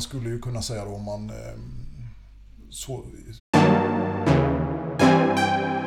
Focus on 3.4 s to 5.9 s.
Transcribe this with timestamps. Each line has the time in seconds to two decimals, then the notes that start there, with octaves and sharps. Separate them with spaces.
3.54 G2 D#3 F#3 A#3 A5
4.26 D#2 C#3 E3
4.99 G2 E3 G3 C4 G#5
5.37 G5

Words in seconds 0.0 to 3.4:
skulle ju kunna säga då om man eh, så,